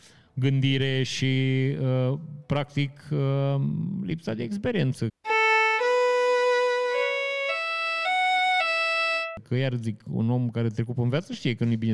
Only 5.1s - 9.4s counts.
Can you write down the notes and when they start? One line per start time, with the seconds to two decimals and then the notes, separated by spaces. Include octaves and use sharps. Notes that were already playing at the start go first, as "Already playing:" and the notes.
5.26 A4
5.82 B4
6.93 C#5
7.49 E5
8.05 F#5
8.60 E5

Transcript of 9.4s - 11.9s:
Că, iar zic, un om care a trecut în viață știe că nu e bine